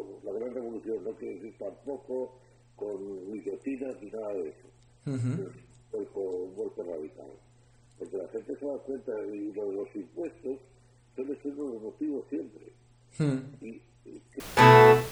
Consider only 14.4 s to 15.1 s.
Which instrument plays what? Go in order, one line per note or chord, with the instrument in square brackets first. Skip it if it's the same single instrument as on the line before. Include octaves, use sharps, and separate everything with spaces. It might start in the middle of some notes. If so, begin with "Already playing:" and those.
[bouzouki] B2 A3 E4